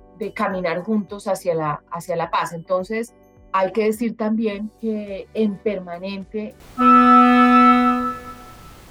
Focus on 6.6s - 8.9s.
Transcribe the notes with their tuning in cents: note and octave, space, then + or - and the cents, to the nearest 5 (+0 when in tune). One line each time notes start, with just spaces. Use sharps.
B3 +0 E6 +0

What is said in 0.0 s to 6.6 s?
de caminar juntos hacia la, hacia la paz. Entonces, hay que decir también que en permanente,